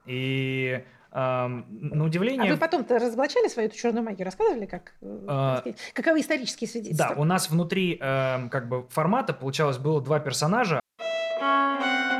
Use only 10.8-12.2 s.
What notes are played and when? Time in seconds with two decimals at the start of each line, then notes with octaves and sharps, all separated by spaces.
10.99 E5
11.38 C#4
11.76 C4 F#5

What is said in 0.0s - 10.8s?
И на удивление... А вы потом-то разоблачали свою эту черную магию, рассказывали, как, э, а... каковы исторические свидетельства? Да, у нас внутри э, как бы формата, получалось, было два персонажа.